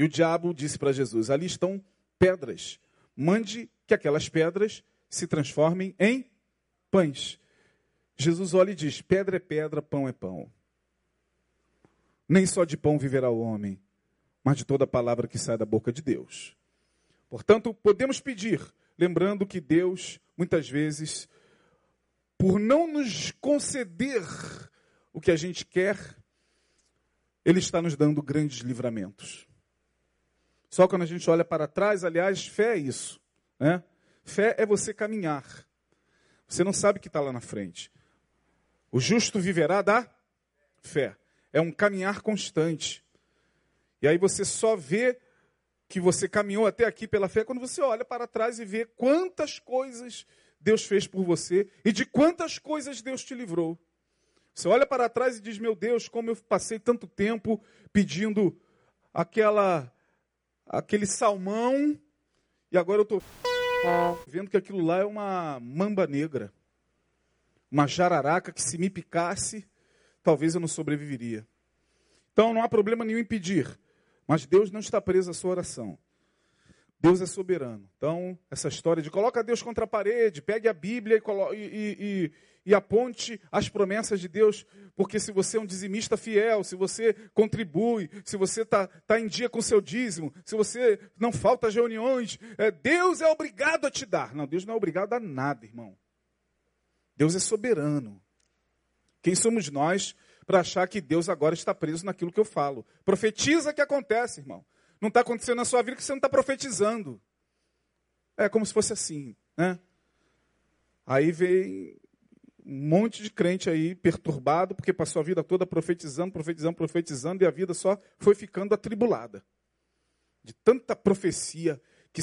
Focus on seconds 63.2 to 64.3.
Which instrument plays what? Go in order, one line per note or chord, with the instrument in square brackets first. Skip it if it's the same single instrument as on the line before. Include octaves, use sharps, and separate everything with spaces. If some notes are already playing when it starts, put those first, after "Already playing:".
[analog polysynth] B4
[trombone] F3